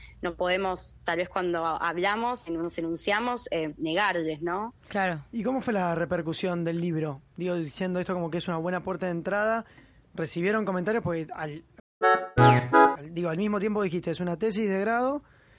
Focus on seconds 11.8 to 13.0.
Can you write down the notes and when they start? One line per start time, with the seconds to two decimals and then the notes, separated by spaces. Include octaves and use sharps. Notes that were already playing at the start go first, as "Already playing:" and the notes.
12.02 F#4 A4 C#5 F#5
12.37 B2 C#4 E4 G#4 B4
12.72 C#4 E4 G#4 B4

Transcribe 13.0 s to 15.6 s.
digo al mismo tiempo dijiste es una tesis de grado